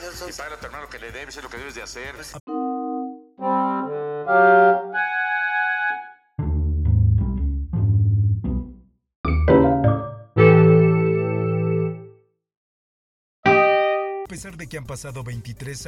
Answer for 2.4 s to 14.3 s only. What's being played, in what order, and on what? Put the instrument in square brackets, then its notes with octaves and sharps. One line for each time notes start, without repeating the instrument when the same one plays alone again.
[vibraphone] C4 D#4 A#4 F#5
[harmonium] G3 C4
D3
F#3 G4 F5
F#5 G#5
[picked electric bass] D#2 D3
D#2 G#2
B1 G3
C#2
F2 G#2 F3
B1 G3 B3
[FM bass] D#2 [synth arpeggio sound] D6 C#7
[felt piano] D#2 [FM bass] C#3 [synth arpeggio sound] E4 B4 [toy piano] C#5 A5 A#5
[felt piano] F5
[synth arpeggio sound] A2 [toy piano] D5 D6
[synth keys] A2 E3 G4 A4 C#7 E7
[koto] G4 [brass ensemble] D#5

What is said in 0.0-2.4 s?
y págale a tu hermano que le debes, es lo que debes de hacer. a